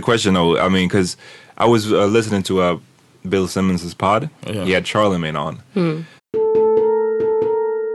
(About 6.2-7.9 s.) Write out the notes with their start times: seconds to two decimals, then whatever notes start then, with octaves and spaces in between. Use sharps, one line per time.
6.34 A4
6.55 A4
6.77 A#4
7.20 A4
7.42 A#4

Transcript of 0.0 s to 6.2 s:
question, though. I mean, because I was uh, listening to uh, Bill Simmons' pod. Yeah. He had Charlamagne on. Hmm.